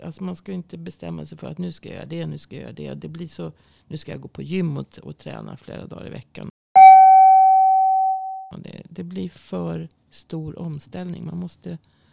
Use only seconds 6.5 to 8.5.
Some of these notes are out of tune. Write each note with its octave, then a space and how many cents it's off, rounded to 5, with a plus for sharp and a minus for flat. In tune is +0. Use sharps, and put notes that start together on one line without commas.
G5 -45